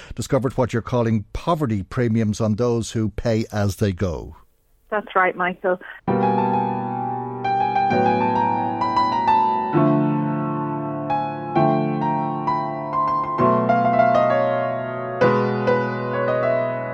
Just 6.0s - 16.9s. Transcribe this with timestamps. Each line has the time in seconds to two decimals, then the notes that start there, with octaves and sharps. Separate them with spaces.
6.08 B2 G3 A#3 G5
6.23 G#5
6.38 A5
6.53 G#5
7.44 G5
7.60 G#5
7.76 G5
7.90 A2 F#3 B3 G5
8.06 G#5
8.21 A5
8.35 A#5
8.81 B5
8.96 B5
9.12 A#5
9.28 A5
9.73 D3 F3 A3
11.10 G#5
11.55 D3 F3 A3 G5
12.01 A#5
12.47 B5
12.93 C6
13.07 C6
13.24 C6
13.38 B2 F#3 A3 C6
13.69 F5
13.85 F5
13.93 E5
13.99 F5
14.15 D#5
14.30 C#5
15.21 B2 G#3 B3 B4
15.67 B4
16.13 C#5
16.28 D#5
16.43 E5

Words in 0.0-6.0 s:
discovered what you're calling poverty premiums on those who pay as they go. That's right, Michael.